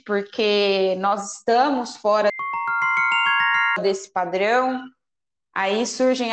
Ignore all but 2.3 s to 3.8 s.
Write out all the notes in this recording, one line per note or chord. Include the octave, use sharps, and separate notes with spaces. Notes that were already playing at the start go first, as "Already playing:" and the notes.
Already playing: C7
C#6
A#5
F6
C6 C7
F6 C#7
A#5 F7
C#6 G#6
A#5 A#6
F6 C7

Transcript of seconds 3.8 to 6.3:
desse padrão. Aí surgem